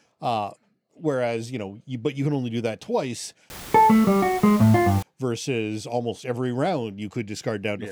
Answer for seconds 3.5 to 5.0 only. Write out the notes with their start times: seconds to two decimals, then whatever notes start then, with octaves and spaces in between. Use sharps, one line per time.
3.74 A4
3.90 A3
4.07 G3
4.22 F#4
4.43 G#3
4.60 A2
4.74 F4
4.86 G2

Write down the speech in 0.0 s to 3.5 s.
Uh, whereas, you know, you, but you can only do that twice